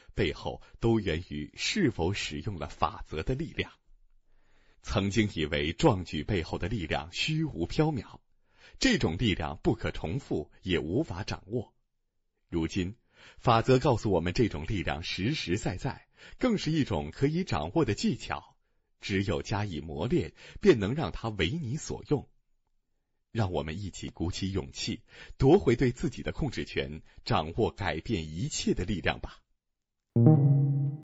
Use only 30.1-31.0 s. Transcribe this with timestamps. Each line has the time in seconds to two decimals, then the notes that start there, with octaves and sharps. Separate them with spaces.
30.16 A#2
30.26 D#3
30.37 C#3